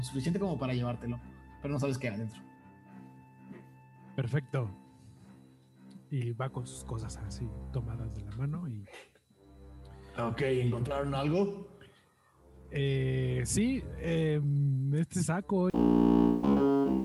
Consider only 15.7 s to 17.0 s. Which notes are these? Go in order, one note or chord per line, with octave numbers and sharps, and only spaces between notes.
A#1
C#2
C#3
C2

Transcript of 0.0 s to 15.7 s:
suficiente como para llevártelo, pero no sabes qué hay adentro. Perfecto. Y va con sus cosas así tomadas de la mano y Ok, ¿encontraron algo? Eh, sí, em, este saco